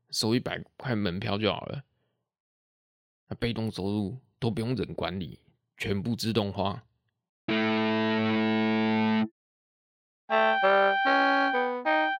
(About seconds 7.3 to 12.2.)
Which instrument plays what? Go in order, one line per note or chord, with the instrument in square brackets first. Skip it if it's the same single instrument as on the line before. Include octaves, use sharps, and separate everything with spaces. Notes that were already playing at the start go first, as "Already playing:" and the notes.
[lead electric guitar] A3 E4
[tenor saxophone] A3 [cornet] G5
[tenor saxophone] G3
C#4
B3
[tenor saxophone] D#4 [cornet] G5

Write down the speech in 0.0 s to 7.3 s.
收一百块门票就好了，那被动收入都不用人管理，全部自动化，